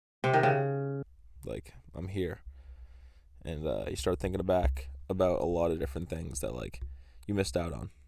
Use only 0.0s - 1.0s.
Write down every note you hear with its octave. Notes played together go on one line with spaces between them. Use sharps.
C3
D#3
C#3